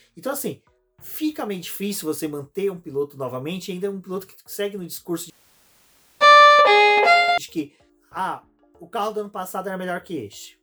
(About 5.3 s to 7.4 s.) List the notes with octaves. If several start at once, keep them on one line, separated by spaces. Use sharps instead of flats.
D5
G#4
F5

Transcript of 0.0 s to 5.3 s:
Então assim, fica meio difícil você manter um piloto novamente, ainda um piloto que segue no discurso